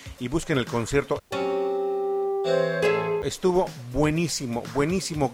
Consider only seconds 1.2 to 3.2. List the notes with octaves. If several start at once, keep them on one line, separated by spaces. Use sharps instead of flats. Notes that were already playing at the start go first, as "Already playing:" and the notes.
F#3 C4 C#4 G4
E3 C4 F#4 C5 C#5
A1 G#4 A4 C5 E5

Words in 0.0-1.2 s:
y busquen el concierto.